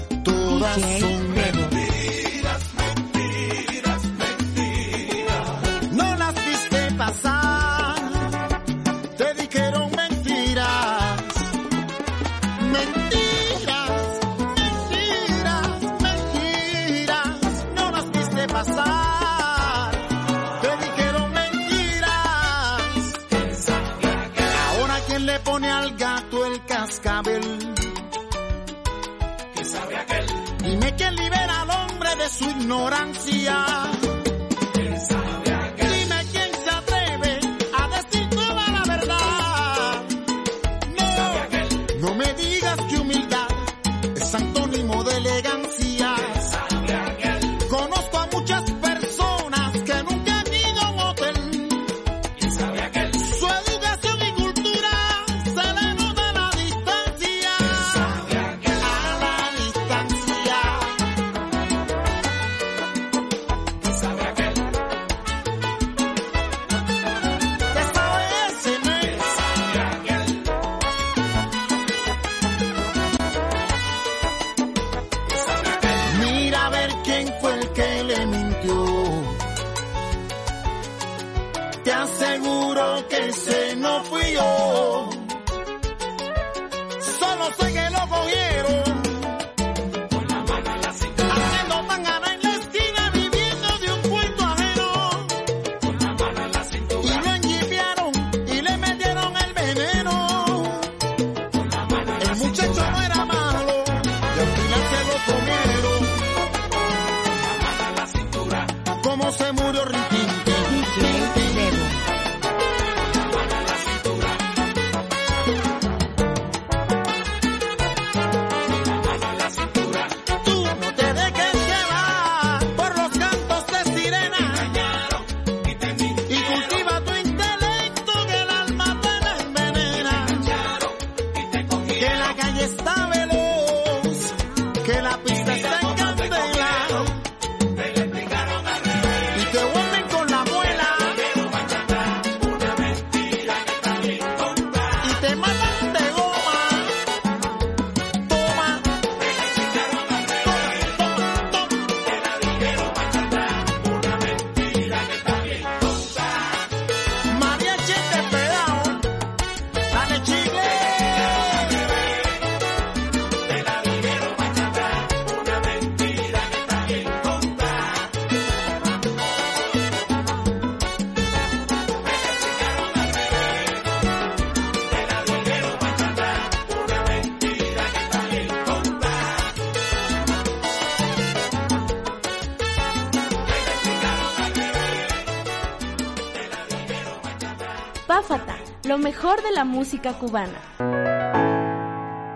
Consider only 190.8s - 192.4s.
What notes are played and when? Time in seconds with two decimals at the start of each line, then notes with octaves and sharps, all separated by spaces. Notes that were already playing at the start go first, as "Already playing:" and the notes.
Already playing: B2 B3
190.93 C#5
191.05 E5
191.20 F#5
191.33 A2 E3 A3 C#4 A5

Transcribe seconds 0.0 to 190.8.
todas son Bebo. Dime quién libera al hombre de su ignorancia. Dime quién se atreve a decir toda la verdad. No, no me digas que humildad es antónimo música cubana.